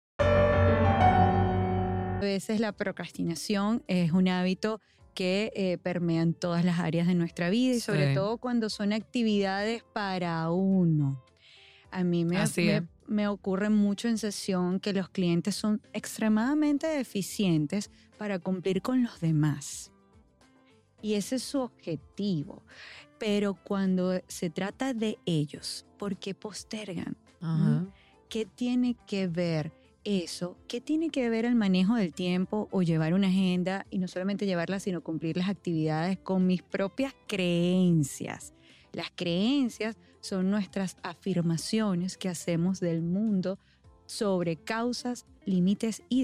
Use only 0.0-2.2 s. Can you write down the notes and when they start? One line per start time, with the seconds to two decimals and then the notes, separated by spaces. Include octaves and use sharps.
0.19 F#1 D5
0.37 F#1
0.53 F#1
0.68 A3
0.84 G1 G5
1.01 F#3 F#5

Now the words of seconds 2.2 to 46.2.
veces la procrastinación es un hábito que eh, permea en todas las áreas de nuestra vida y sobre todo cuando son actividades para uno. A mí me, me, me ocurre mucho en sesión que los clientes son extremadamente eficientes para cumplir con los demás. Y ese es su objetivo. Pero cuando se trata de ellos, ¿por qué postergan? ¿Qué tiene que ver eso? ¿Qué tiene que ver el manejo del tiempo o llevar una agenda y no solamente llevarla, sino cumplir las actividades con mis propias creencias? Las creencias son nuestras afirmaciones que hacemos del mundo sobre causas, límites y